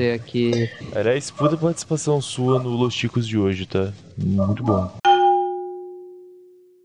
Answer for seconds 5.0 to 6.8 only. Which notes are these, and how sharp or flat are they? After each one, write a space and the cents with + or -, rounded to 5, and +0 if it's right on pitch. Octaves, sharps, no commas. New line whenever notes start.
F#4 -40 G5 +40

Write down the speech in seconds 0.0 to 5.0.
ver aqui. Aliás, puta participação sua no Los Chicos de hoje, tá? Muito bom.